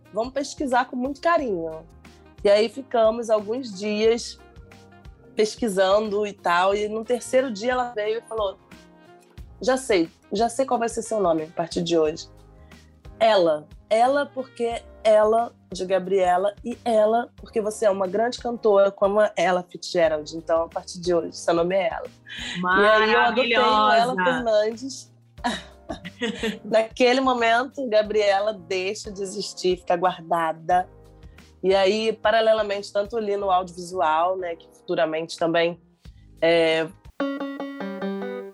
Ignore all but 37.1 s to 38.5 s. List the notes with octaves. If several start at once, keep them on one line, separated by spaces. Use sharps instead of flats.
C#4
C#4
C#4
G3
G3
B3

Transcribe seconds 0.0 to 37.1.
vamos pesquisar com muito carinho. E aí ficamos alguns dias pesquisando e tal. E no terceiro dia ela veio e falou: Já sei, já sei qual vai ser seu nome a partir de hoje. Ela. Ela, porque ela, de Gabriela, e ela, porque você é uma grande cantora como a Ella Fitzgerald. Então, a partir de hoje, seu nome é ela. E aí eu adotei ela Fernandes. Naquele momento, Gabriela deixa de existir, fica guardada e aí, paralelamente, tanto ali no audiovisual, né, que futuramente também é,